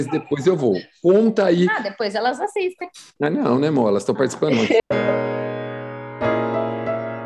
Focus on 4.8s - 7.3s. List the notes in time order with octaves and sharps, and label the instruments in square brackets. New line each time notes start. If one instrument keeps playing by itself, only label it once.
[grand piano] B2 G#3 D#4 A#4 [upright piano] C#5
[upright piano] D#5
C#5
[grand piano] A#2 A#3 C#4 E4 G#4 [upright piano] D#5
[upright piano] E5
E5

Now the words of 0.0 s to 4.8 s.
depois eu vou. Conta aí. Ah, depois elas assistem. Ah, não, né, amor? Elas estão participando.